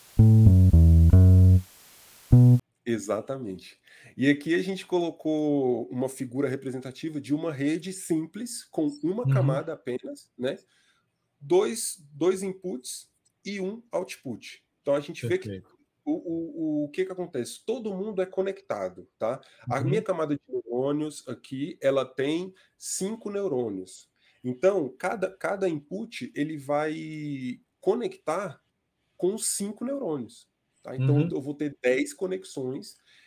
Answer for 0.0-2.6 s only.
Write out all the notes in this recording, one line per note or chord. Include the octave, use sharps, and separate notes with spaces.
A2
F#2
E2
F#2
B2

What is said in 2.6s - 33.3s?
Exatamente. E aqui a gente colocou uma figura representativa de uma rede simples, com uma uhum. camada apenas, né? Dois, dois inputs e um output. Então a gente Perfeito. vê que o, o, o que, que acontece? Todo mundo é conectado, tá? Uhum. A minha camada de neurônios aqui, ela tem cinco neurônios. Então, cada, cada input ele vai conectar com cinco neurônios. Tá? Então uhum. eu vou ter 10 conexões